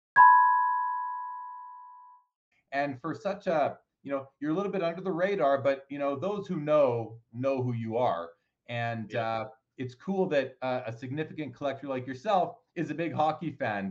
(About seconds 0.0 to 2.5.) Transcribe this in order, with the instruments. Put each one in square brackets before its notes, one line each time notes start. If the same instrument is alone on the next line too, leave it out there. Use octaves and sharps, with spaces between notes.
[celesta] G#5 A5 B5 C6 G#6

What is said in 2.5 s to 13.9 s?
And for such a, you know, you're a little bit under the radar, but you know, those who know know who you are. And yeah. uh, it's cool that uh, a significant collector like yourself is a big hockey fan